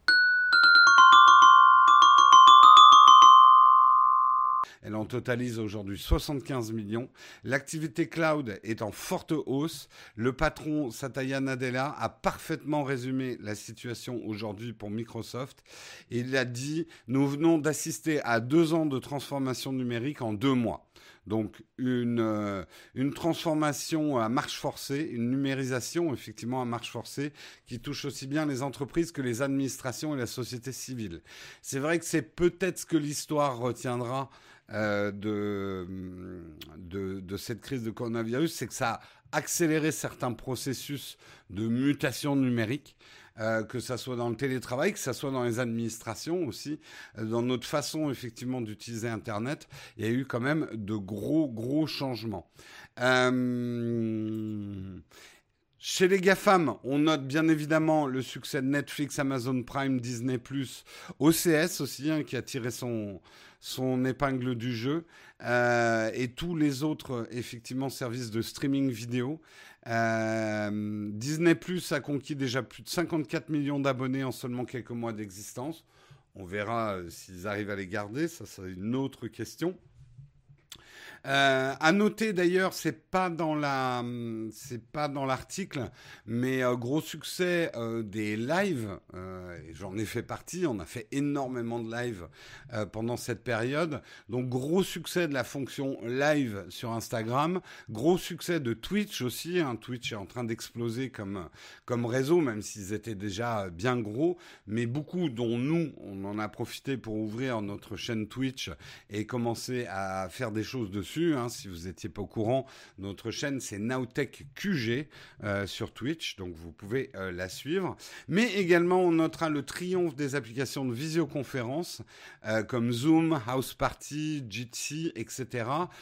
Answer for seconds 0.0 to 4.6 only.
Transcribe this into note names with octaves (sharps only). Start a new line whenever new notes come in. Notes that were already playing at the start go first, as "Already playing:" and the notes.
F#6
F6
F6
F6
C#6
C6
D6
C#6
C6
D6
C#6
C#6
C6
D6
D#6
D6
C#6
C6
C6